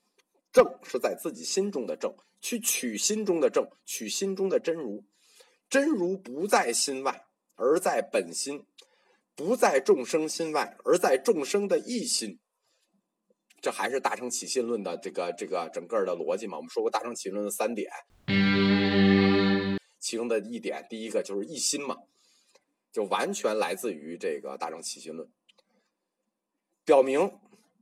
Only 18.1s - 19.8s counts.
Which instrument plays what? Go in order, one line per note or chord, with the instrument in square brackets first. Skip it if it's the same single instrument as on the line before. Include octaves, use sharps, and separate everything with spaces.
[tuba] G2 [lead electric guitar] G3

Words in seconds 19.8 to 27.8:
其中的一点，第一个就是一心嘛，就完全来自于这个大乘起心论，表明。